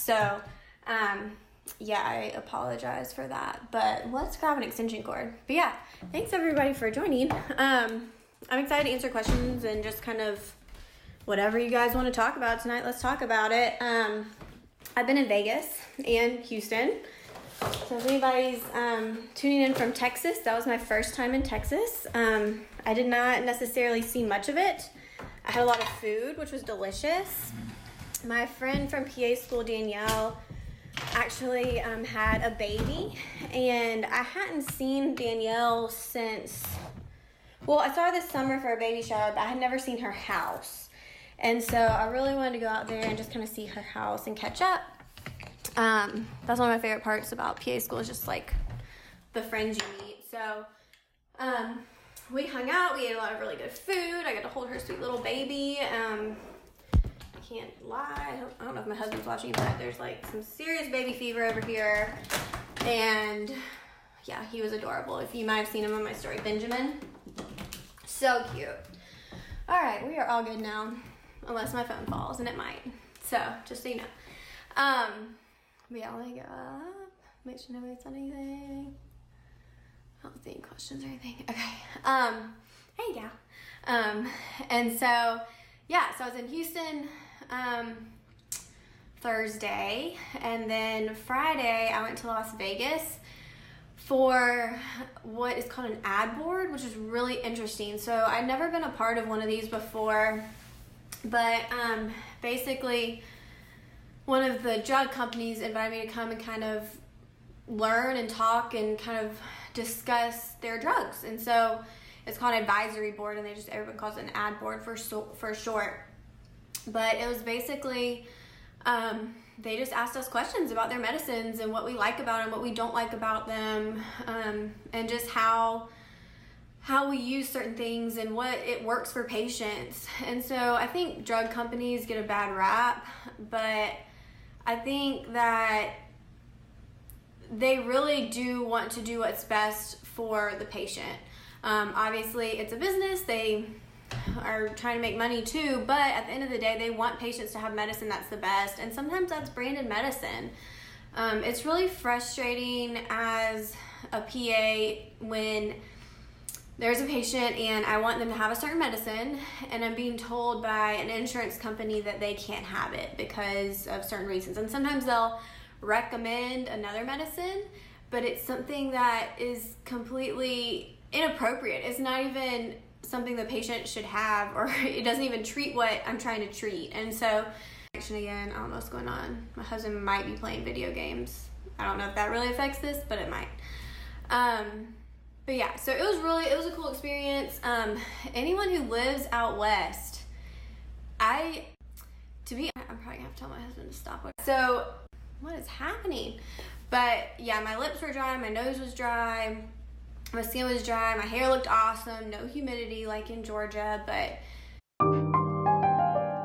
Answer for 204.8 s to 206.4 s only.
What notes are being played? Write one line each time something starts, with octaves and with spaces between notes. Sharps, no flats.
G2 D#3 G3 D6
C6
G#5
G5
F5
D5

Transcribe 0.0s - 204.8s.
So. Um, yeah, I apologize for that. But let's grab an extension cord. But yeah, thanks everybody for joining. Um, I'm excited to answer questions and just kind of whatever you guys want to talk about tonight. Let's talk about it. Um, I've been in Vegas and Houston. So if anybody's um, tuning in from Texas, that was my first time in Texas. Um, I did not necessarily see much of it. I had a lot of food, which was delicious. My friend from PA school, Danielle, actually um, had a baby, and I hadn't seen Danielle since. Well, I saw her this summer for a baby shower, but I had never seen her house. And so I really wanted to go out there and just kind of see her house and catch up. Um, that's one of my favorite parts about PA school is just like the friends you meet. So um, we hung out. We ate a lot of really good food. I got to hold her sweet little baby. Um, I can't lie. I don't, know if my husband's watching, but there's like some serious baby fever over here. And yeah, he was adorable. If you might have seen him on my story, Benjamin. So cute. All right, we are all good now, unless my phone falls, and it might. So just so you know. Um, but yeah, let me up. Make sure nobody's said anything. I don't see any questions or anything. Okay. Um, hey, gal. Um, and so, yeah, so I was in Houston um, Thursday, and then Friday I went to Las Vegas for what is called an ad board, which is really interesting. So I'd never been a part of one of these before, but um, basically one of the drug companies invited me to come and kind of learn and talk and kind of discuss their drugs. And so it's called an advisory board, and they just everyone calls it an ad board for so, for short. But it was basically um, they just asked us questions about their medicines and what we like about them, what we don't like about them, um, and just how how we use certain things and what it works for patients. And so I think drug companies get a bad rap, but I think that they really do want to do what's best for the patient. Um, obviously, it's a business. They are trying to make money too, but at the end of the day, they want patients to have medicine that's the best, and sometimes that's branded medicine. Um, it's really frustrating as a PA when there's a patient and I want them to have a certain medicine, and I'm being told by an insurance company that they can't have it because of certain reasons. And sometimes they'll recommend another medicine, but it's something that is completely inappropriate. It's not even something the patient should have, or it doesn't even treat what I'm trying to treat. And so, action again, I don't know what's going on. My husband might be playing video games. I don't know if that really affects this, but it might. Um, but yeah, so it was really it was a cool experience. Um, anyone who lives out west, I to be I'm probably gonna have to tell my husband to stop. So what is happening? But yeah, my lips were dry, my nose was dry, my skin was dry, my hair looked awesome, no humidity like in Georgia, but